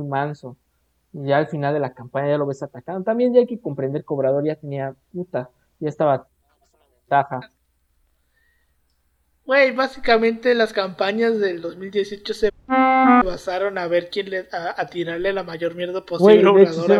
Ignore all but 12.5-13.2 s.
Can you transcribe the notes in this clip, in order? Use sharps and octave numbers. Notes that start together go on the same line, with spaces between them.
C4
B3